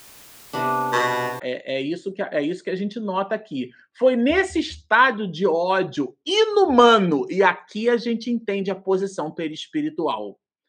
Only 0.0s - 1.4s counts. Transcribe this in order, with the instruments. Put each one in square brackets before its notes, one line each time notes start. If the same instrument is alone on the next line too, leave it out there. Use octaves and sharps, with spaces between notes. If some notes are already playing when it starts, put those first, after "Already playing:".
[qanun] C3 B3 D4
[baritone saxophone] B2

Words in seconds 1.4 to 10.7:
É, é, isso que, é isso que a gente nota aqui. Foi nesse estádio de ódio inumano, e aqui a gente entende a posição perispiritual.